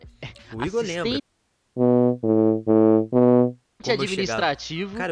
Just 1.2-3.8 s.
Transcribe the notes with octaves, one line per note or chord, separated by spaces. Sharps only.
B2
A2
A2
B2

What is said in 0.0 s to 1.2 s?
O Igor lembra